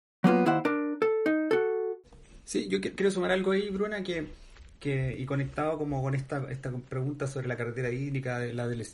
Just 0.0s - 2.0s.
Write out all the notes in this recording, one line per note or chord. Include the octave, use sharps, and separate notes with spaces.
F#3 A#3 B3 F4
D#2 E4 C5 F#5
D4 A#4
A4
D#4
F#4 A4